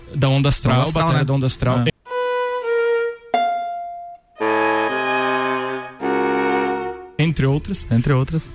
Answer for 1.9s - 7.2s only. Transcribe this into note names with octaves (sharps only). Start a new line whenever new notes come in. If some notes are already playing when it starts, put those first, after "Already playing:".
B4
A#4
F5
A2 D#5 G#5
C3
C#2 F#4 A#4